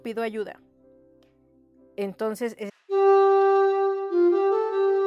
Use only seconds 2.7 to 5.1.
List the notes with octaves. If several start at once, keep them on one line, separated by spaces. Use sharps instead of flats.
G4
F4
G4
A4
G4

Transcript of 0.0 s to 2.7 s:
pido ayuda. Entonces, ¿es